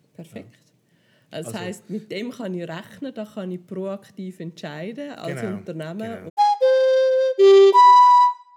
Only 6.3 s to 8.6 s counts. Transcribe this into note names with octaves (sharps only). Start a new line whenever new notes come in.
G#5
C5
G4
B5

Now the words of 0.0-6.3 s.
Perfekt. Ja. Also, das heisst, mit dem kann ich rechnen, da kann ich proaktiv entscheiden als genau, Unternehmen genau.